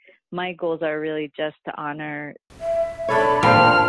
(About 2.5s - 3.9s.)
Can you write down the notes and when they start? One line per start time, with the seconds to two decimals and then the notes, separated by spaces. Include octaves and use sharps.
2.61 E5
3.09 D4 A4 C#5 B5
3.43 A#2 C4 C5 A5 F6